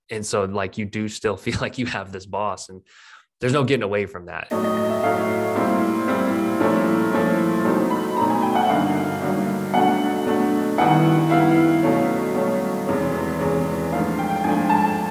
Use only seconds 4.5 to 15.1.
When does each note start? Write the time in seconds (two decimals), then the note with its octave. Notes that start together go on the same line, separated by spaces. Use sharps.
4.51 A2 F#3 A3 D#5
4.64 D#5
4.77 D#5
4.90 E5
5.03 A2 F#3 A3 F5
5.55 A#2 G3 C4 E4
6.08 A#2 G3 C4 E4
6.60 A#2 F3 A3 C#4 E4
7.12 A#2 F3 A3 C#4 E4
7.64 B2 F#3 A3 C4 D#4
7.90 B5
8.17 B2 F#3 A3 C4 D#4 A#5
8.30 G#5
8.42 G5
8.55 F#5
8.65 E5
8.69 G2 D3 F#3 A#3 D#4 F5
9.21 G2 D3 F#3 A#3 D#4
9.73 B2 F#3 A3 D4 F#5
10.26 B2 F#3 A3 D4
10.78 D#3 G3 B3 E4 F#5
11.30 D#3 G3 B3 E4 F5
11.83 B2 F#3 A3 C#4
12.34 B2 F#3 A3 C#4
12.87 E2 C3 E3 G#3 C#4
13.40 E2 C3 E3 G#3 C#4
13.92 G#2 F3 A3 D4 F5
14.18 G5
14.30 G5
14.44 G#2 F3 A3 D4 G#5
14.70 A5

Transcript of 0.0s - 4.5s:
And so like you do still feel like you have this boss and there's no getting away from that.